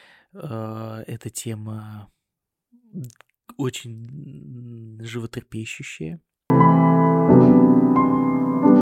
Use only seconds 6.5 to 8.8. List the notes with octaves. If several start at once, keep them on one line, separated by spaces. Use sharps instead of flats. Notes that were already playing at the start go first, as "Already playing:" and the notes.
Already playing: C3 E3 A3 C4 B5
B5
C3 F#3 B3 D4
C6
G3 B3 D4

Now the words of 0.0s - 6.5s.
э, эта тема очень животрепещущая.